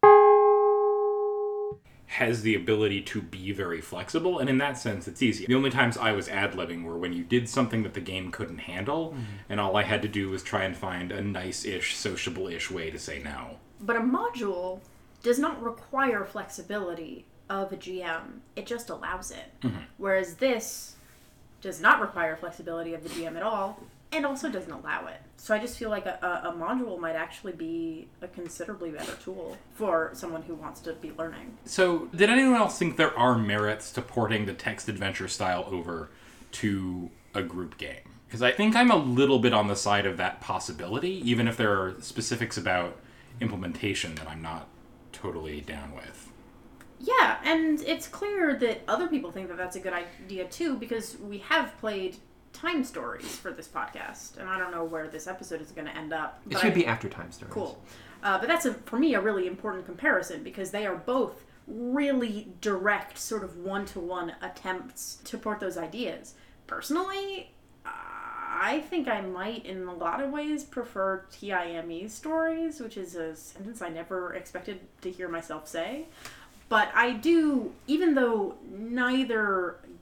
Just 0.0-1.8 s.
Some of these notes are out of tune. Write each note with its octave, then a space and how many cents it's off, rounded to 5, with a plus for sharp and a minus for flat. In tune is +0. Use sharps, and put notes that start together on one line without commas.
G#4 +0 G5 +30 C6 +40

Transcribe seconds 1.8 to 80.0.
has the ability to be very flexible, and in that sense, it's easy. The only times I was ad libbing were when you did something that the game couldn't handle, mm-hmm. and all I had to do was try and find a nice ish, sociable ish way to say no. But a module does not require flexibility of a GM, it just allows it. Mm-hmm. Whereas this does not require flexibility of the GM at all and also doesn't allow it. So I just feel like a, a, a module might actually be a considerably better tool for someone who wants to be learning. So, did anyone else think there are merits to porting the text adventure style over to a group game? Because I think I'm a little bit on the side of that possibility, even if there are specifics about implementation that I'm not totally down with. Yeah, and it's clear that other people think that that's a good idea too because we have played time stories for this podcast, and I don't know where this episode is going to end up. It should I- be after time stories. Cool. Uh, but that's a, for me a really important comparison because they are both really direct, sort of one to one attempts to port those ideas. Personally, I think I might, in a lot of ways, prefer TIME stories, which is a sentence I never expected to hear myself say. But I do, even though neither